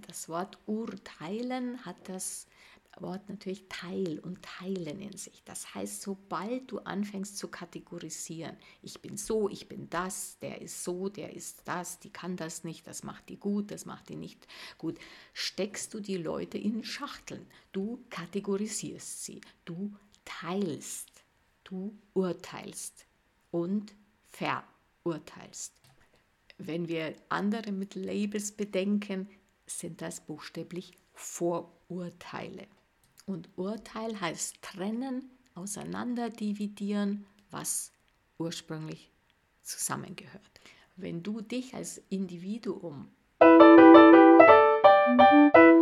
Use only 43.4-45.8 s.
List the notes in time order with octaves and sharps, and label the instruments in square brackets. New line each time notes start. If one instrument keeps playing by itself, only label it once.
[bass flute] E4 [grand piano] B4 E5
[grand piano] A4 D5
G4 B4
A4 D5
G4 B4
E5
A4 D5
D5 G5
[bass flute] B3
[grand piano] D5 G5
[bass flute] D4
[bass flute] E4 [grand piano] B4 E5